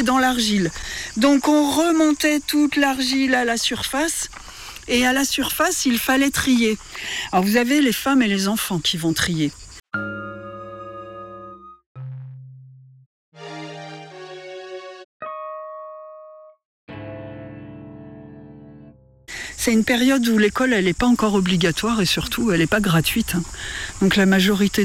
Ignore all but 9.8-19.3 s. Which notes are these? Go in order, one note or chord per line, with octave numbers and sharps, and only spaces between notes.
C2 G#2 F4 C#5 D#6 F6
C3
D#3 G#4 D5 F5 A#5
G5
F#4 C#5
D#5 C#6
C2 G#2 D3 A3 E4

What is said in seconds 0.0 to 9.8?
dans l'argile. Donc on remontait toute l'argile à la surface et à la surface, il fallait trier. Alors vous avez les femmes et les enfants qui vont trier.